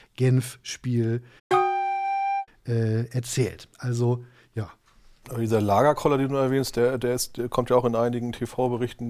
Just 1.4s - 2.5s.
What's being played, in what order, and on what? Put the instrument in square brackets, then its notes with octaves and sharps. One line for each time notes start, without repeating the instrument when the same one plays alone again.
[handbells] F#4 F#5 D#6 [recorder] G5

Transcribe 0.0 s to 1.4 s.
Genf-Spiel